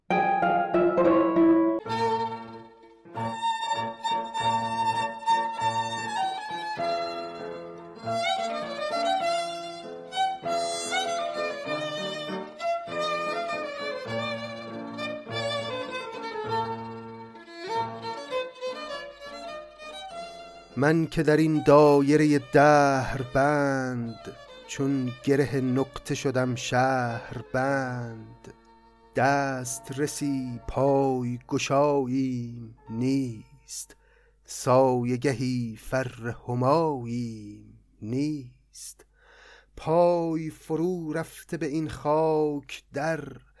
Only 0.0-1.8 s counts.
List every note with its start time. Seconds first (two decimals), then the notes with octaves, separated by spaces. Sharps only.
0.10 G#4 G5
0.42 G#4 F5
0.74 F4 E5
0.97 C5
1.04 E4 C#5
1.36 E4